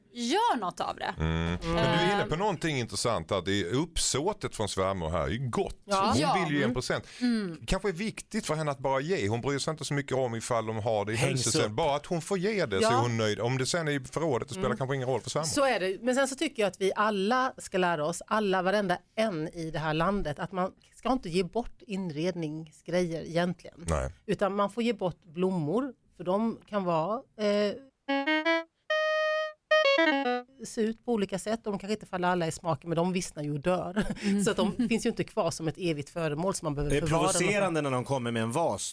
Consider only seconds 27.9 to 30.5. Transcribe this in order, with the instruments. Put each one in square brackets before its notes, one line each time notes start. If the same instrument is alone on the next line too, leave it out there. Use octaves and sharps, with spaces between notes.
[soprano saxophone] C#4
D#4
E4
D#5
D#5
C#5
E4
D#4
C#4
B3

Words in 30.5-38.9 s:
se ut på olika sätt, de kanske inte faller alla i smaken men de vissnar ju och dör. Så att de finns ju inte kvar som ett evigt föremål som man behöver Det är förvara. dem. provocerande när de kommer med en vas.